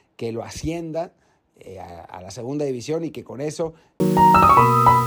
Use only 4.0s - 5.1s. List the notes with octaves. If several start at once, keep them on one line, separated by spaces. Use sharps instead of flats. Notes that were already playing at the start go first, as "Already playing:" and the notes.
Already playing: D#3 F#3 A#3
A#5
E6
D#6
C#6
B2 A#3 B5
B5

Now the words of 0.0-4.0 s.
que lo ascienda, eh, a, la segunda división y que con eso